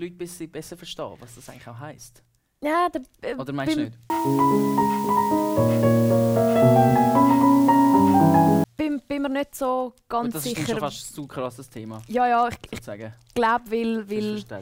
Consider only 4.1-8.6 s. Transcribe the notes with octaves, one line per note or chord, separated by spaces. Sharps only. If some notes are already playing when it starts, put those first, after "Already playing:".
Already playing: E4 A#5
C#3
B5
G#3
G#3 A#5
G#3 B5
A#5
D#4
A#2 C#5
A#2 C#5
A#3 C#5
A#3 E5
E5
B2
G5
B2
G#5
C#4 B5
A#5
C#4 B5
C#4 A#5
G2 A#5
G5
E3
G#5
G#3